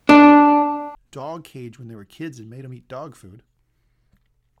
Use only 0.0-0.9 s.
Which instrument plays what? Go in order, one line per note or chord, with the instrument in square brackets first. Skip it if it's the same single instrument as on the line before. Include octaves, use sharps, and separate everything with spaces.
[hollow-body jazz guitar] D4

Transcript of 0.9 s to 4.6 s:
dog cage when they were kids and made them eat dog food.